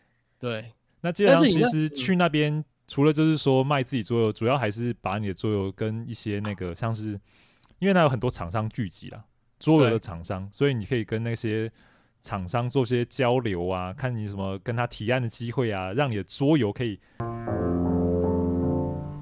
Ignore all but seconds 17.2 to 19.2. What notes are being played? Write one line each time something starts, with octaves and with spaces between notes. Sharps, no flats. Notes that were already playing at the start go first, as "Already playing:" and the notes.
Already playing: A#2
A1 F2
G2
G2
D3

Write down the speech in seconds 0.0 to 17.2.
对，那基本上其实去那边，除了就是说卖自己桌游，主要还是把你的桌游跟一些那个，像是因为它有很多厂商聚集啦，桌游的厂商，所以你可以跟那些厂商做些交流啊，看你什么跟他提案的机会啊，让你的桌游可以。